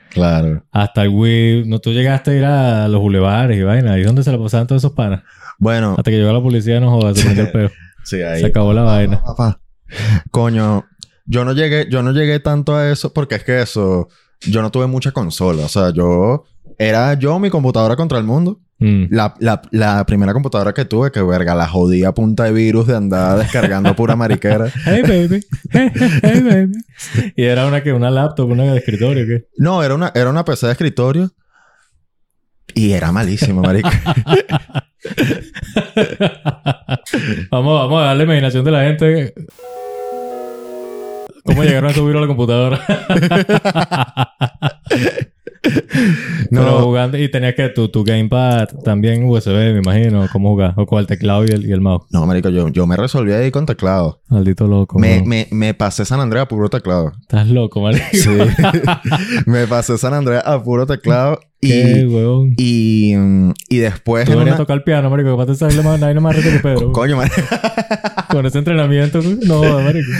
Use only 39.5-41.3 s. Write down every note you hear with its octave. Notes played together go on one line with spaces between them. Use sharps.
B4 F#5
G#4
B4 F#5
B3
F#4 A#4 D#5
B3
F#4 A#4 D#5
G#4
D#5 F#5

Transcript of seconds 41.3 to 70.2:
cómo llegaron a subir a la computadora. No. Pero jugando, y tenías que tu, tu gamepad también USB, me imagino, cómo jugar, o con el teclado y el, y el mouse. No, marico, yo, yo me resolví ahí con teclado. Maldito loco. Me, me, me pasé San Andrea a puro teclado. Estás loco, marico. Sí. me pasé San Andrea a puro teclado. Qué Y, huevón. y, y después... Tú deberías una- tocar el piano, marico, que para te salir más, nadie más rico que Pedro. Coño, marico. Con ese entrenamiento, no, marico.